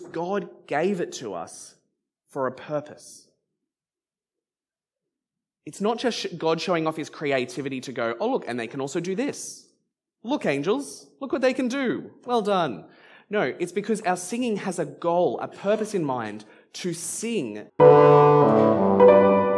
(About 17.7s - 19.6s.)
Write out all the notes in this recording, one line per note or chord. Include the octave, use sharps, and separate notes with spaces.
D3 B4
A2
G2
B4
G2 D5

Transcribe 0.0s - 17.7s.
God gave it to us for a purpose. It's not just God showing off his creativity to go, oh, look, and they can also do this. Look, angels, look what they can do. Well done. No, it's because our singing has a goal, a purpose in mind to sing